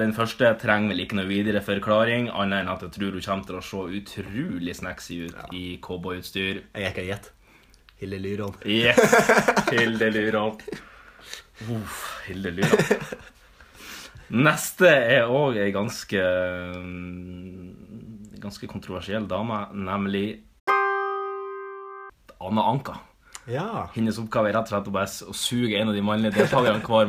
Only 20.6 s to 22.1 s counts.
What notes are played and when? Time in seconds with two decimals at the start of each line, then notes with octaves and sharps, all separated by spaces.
20.67 G4 C6 D#6